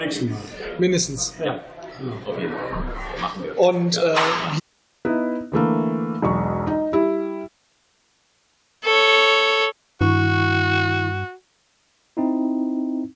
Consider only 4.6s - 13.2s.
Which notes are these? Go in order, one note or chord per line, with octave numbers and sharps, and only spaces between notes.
B3 D#4 E4
D3 E3 A3 A#3
E1 B1 C#6
D#4
G3 E4
A4 C#5
G2 D#3 E4 F#4 C#6
C4 D#4 E4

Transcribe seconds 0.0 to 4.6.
nächsten Mal. mindestens. auf jeden Fall machen wir. Und äh, wie